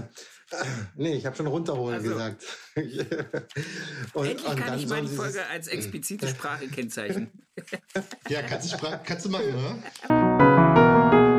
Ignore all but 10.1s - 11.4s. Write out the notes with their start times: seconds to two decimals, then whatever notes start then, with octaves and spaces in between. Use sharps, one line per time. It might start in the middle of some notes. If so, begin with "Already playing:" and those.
Already playing: B2 D#4
10.22 F#3
10.39 C#3 B4
10.57 E3
10.76 B2 A#4
10.94 A#3
11.12 B2 G#4